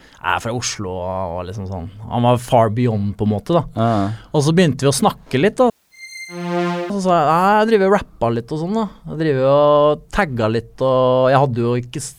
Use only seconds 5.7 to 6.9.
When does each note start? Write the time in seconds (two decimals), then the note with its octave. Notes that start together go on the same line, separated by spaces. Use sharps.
5.91 C7
6.28 F3